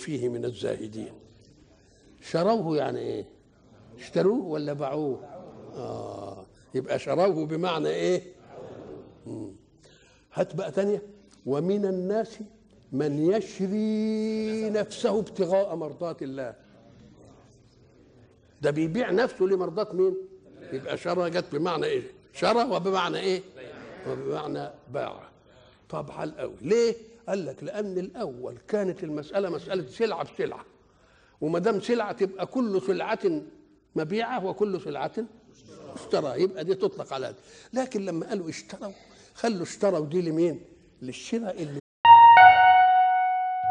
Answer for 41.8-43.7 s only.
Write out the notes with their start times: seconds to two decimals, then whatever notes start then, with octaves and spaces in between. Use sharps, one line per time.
42.05 A#5
42.37 F#5